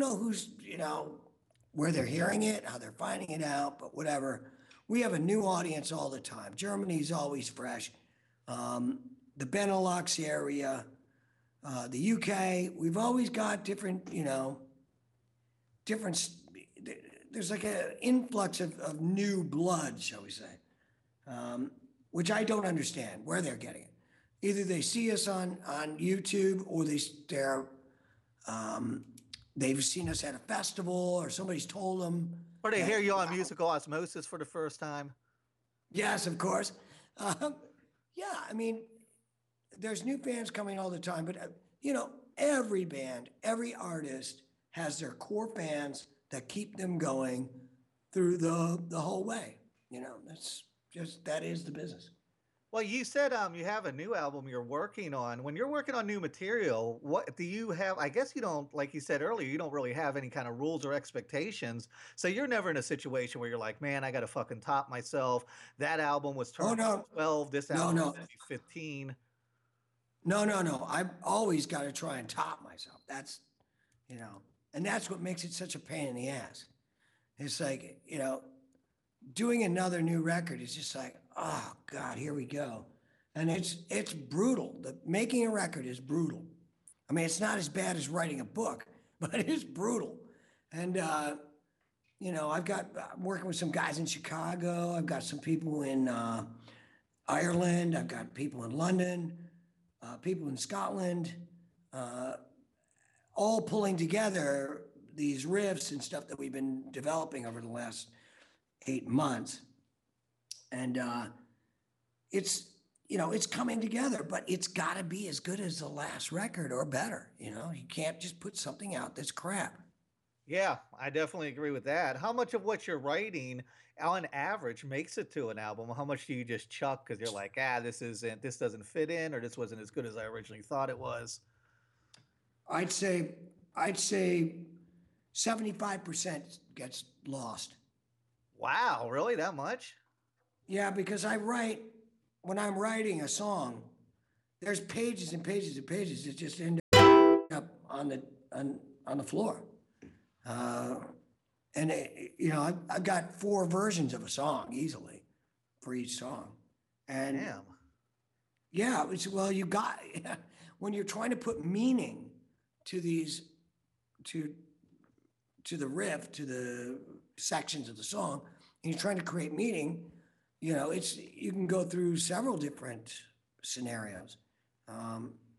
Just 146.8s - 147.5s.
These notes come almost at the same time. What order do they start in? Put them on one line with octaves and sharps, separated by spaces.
B4 G4 E4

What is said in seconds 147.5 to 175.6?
up on the on on the floor. Uh, and it, you know, I've, I've got four versions of a song easily for each song, and Damn. yeah, it's well, you got when you're trying to put meaning to these to to the riff, to the sections of the song, and you're trying to create meaning, you know, it's you can go through several different scenarios. Um,